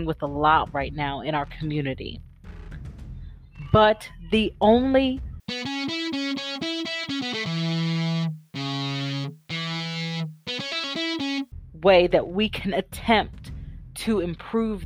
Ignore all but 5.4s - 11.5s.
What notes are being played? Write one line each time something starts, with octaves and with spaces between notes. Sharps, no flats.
B3
C#4
E4
C#4
C#4
E4
E4
C#4
B3
A3
E3
C#3
E3
B3
C#4
E4
C#4
E4
C#4